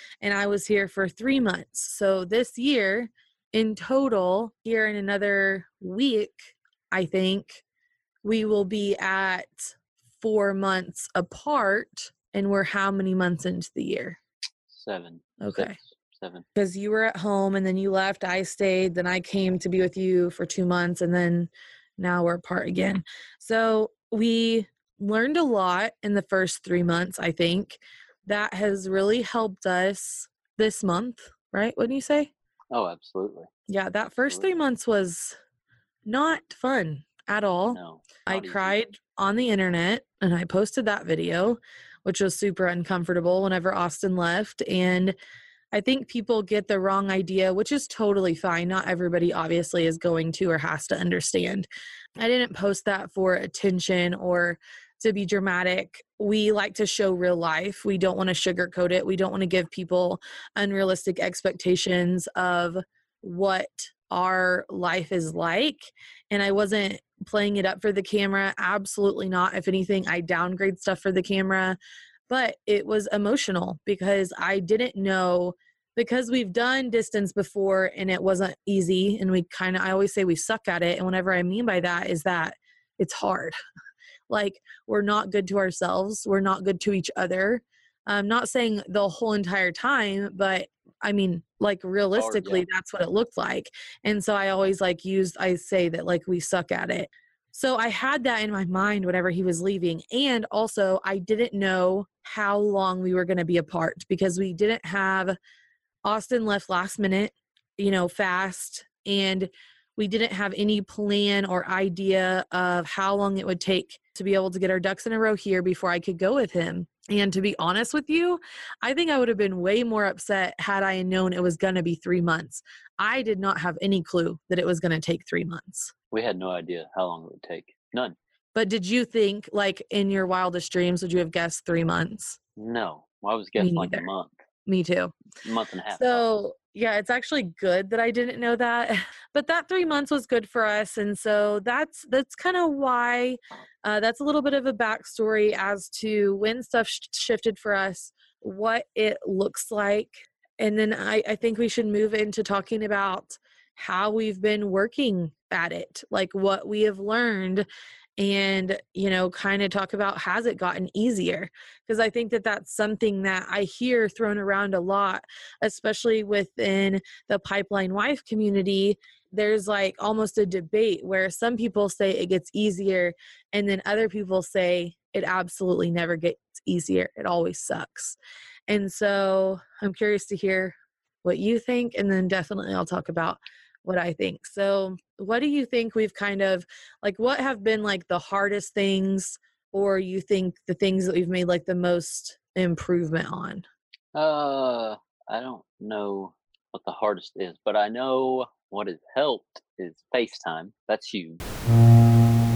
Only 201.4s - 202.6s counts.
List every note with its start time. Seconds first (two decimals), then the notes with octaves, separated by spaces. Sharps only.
201.65 A#2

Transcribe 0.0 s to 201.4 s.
and I was here for three months. So this year, in total, here in another week, I think we will be at four months apart. And we're how many months into the year? Seven. Okay. Six, seven. Because you were at home and then you left, I stayed, then I came to be with you for two months, and then now we're apart again. So we learned a lot in the first three months, I think. That has really helped us this month, right? Wouldn't you say? Oh, absolutely. Yeah, that first absolutely. three months was not fun at all. No, I easy. cried on the internet and I posted that video, which was super uncomfortable whenever Austin left. And I think people get the wrong idea, which is totally fine. Not everybody obviously is going to or has to understand. I didn't post that for attention or to be dramatic. We like to show real life. We don't want to sugarcoat it. We don't want to give people unrealistic expectations of what our life is like. And I wasn't playing it up for the camera. Absolutely not. If anything, I downgrade stuff for the camera but it was emotional because I didn't know because we've done distance before and it wasn't easy and we kind of I always say we suck at it and whatever I mean by that is that it's hard. like we're not good to ourselves, we're not good to each other. I'm not saying the whole entire time, but I mean, like oh, realistically, hard, yeah. that's what it looked like. And so I always like used, I say that like we suck at it. So I had that in my mind whenever he was leaving. And also, I didn't know how long we were going to be apart because we didn't have Austin left last minute, you know, fast. And we didn't have any plan or idea of how long it would take to be able to get our ducks in a row here before I could go with him. And to be honest with you, I think I would have been way more upset had I known it was going to be three months. I did not have any clue that it was going to take three months. We had no idea how long it would take. None. But did you think, like in your wildest dreams, would you have guessed three months? No, well, I was guessing like a month. Me too. A month and a half. So yeah, it's actually good that I didn't know that. But that three months was good for us, and so that's that's kind of why. Uh, that's a little bit of a backstory as to when stuff sh- shifted for us, what it looks like, and then I, I think we should move into talking about how we've been working at it, like what we have learned and you know kind of talk about has it gotten easier because i think that that's something that i hear thrown around a lot especially within the pipeline wife community there's like almost a debate where some people say it gets easier and then other people say it absolutely never gets easier it always sucks and so i'm curious to hear what you think and then definitely i'll talk about what I think. So, what do you think we've kind of like what have been like the hardest things or you think the things that we've made like the most improvement on? Uh, I don't know what the hardest is, but I know what has helped is FaceTime. That's huge.